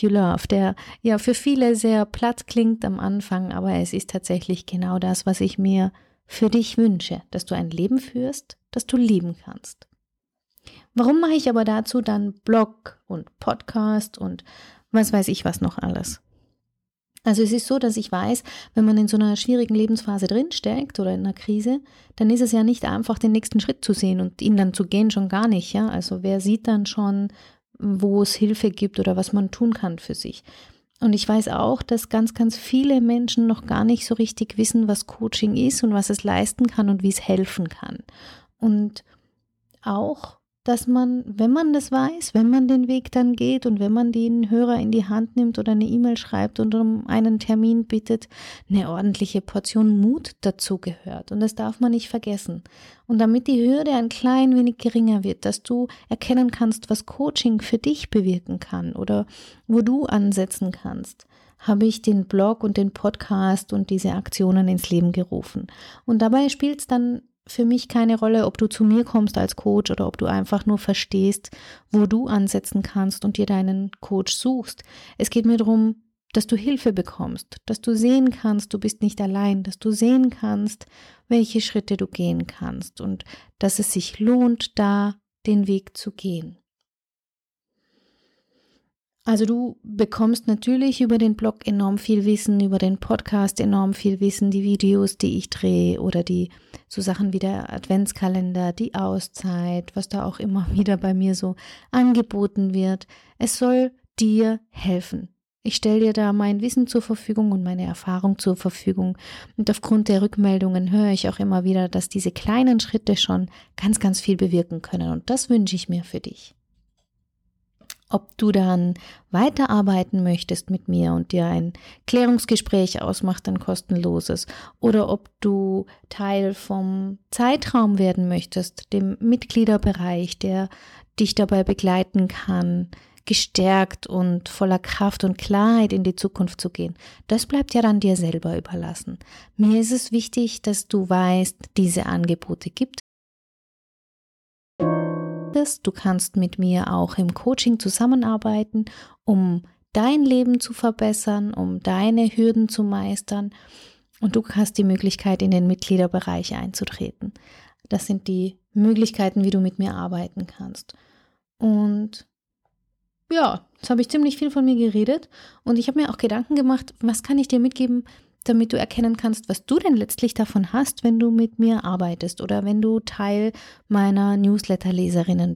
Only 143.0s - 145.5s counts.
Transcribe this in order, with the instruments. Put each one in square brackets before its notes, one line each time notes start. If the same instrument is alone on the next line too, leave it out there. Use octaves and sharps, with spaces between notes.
[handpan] E3 D4 D#4 F4 C5 C#5